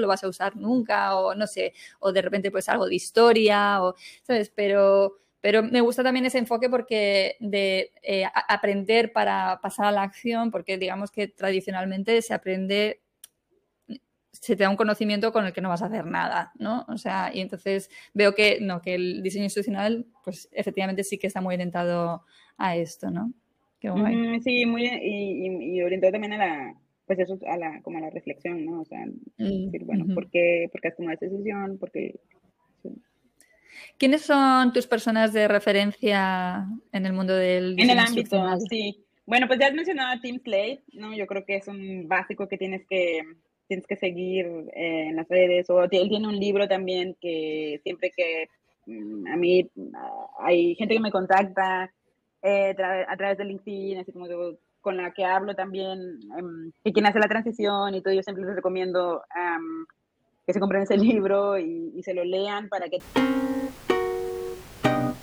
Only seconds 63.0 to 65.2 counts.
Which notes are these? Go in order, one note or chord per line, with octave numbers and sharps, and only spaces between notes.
C4 C#4 A#4
F#4 A#4
B1 C3 B3 D4 D#5 G5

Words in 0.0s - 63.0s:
lo vas a usar nunca o no sé, o de repente pues algo de historia o, ¿sabes? Pero pero me gusta también ese enfoque porque de eh, aprender para pasar a la acción, porque digamos que tradicionalmente se aprende, se te da un conocimiento con el que no vas a hacer nada, ¿no? O sea, y entonces veo que no, que el diseño institucional, pues efectivamente sí que está muy orientado a esto, ¿no? sí, muy y, orientado también a la, pues eso, a la, como a la reflexión, ¿no? O sea, mm, decir, bueno, ¿por qué, por qué has tomado esa decisión? Porque ¿Quiénes son tus personas de referencia en el mundo del En el ámbito, sí. Bueno, pues ya has mencionado a Tim Slade, ¿no? Yo creo que es un básico que tienes que, tienes que seguir eh, en las redes. O él tiene un libro también que siempre que mm, a mí ah, hay gente que me contacta eh, a través de LinkedIn, así como con la que hablo también, que quieren hacer la transición y todo, yo siempre les recomiendo que se compren ese libro y, se lo lean para que